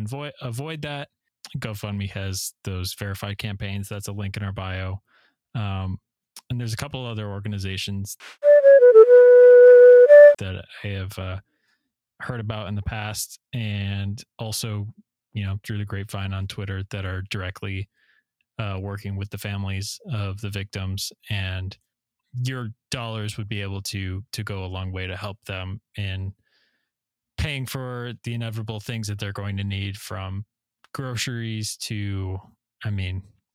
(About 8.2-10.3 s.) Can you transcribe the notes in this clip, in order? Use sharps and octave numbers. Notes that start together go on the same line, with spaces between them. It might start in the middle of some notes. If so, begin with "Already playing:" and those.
D5
C#5
B4
A4
B4
D5